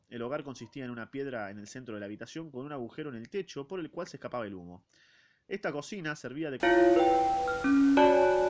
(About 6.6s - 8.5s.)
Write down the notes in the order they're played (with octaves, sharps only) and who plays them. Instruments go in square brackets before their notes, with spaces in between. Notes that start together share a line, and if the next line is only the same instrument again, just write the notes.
[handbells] E4 F4 C#5 F5
B4 G5
F6
C#4
F#4 C#5 D5 G#5 A5 F#6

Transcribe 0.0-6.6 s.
el hogar consistía en una piedra en el centro de la habitación con un agujero en el techo por el cual se escapaba el humo. Esta cocina servía de